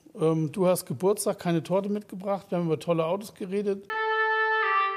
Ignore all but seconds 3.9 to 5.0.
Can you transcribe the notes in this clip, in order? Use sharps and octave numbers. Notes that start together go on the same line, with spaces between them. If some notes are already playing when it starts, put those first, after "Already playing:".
Already playing: A4
G4